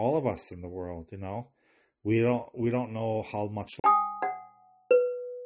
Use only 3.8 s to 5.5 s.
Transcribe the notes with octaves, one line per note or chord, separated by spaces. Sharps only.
G5 G#5 D#6
F#5
B4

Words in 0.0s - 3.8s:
all of us in the world, you know. We don't we don't know how much